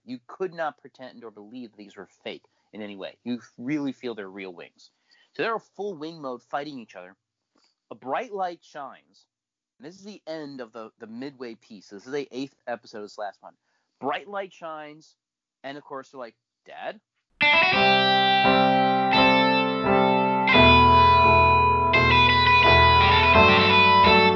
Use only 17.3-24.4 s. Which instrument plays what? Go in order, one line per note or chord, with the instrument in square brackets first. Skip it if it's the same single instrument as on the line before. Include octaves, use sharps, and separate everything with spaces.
[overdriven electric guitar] D4
E4
F#4
[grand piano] C3 G3 C4 [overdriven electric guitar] G4
[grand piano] C3 G3 C4
[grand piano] C3 G3 C4 [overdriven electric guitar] A4
[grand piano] C3 G3 C4
[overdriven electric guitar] C5
[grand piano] E2 B2 A3 E4 [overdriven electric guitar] B4
[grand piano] E2 B2 A3 E4
[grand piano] E2 B2 A3 E4 [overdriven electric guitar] C5
[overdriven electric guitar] B4
B4
B4
[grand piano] E2 B2 A3 E4 [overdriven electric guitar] B4
[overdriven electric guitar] G4
A4
B4
[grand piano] G2 F#3 A3 [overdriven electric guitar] C5
[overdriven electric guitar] G4
A4
B4
[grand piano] G2 F#3 A3 [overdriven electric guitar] A4